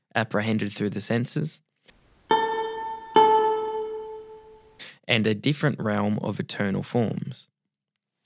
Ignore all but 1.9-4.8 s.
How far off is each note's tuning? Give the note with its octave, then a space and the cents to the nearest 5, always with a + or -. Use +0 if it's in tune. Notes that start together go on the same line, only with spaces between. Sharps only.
A4 +25
A4 -15